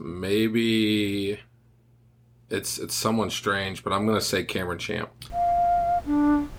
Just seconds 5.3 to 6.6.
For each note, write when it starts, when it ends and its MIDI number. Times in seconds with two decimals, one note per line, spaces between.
5.31 5.98 77
6.06 6.37 62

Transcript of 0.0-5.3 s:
Maybe it's it's someone strange, but I'm going to say Cameron Champ.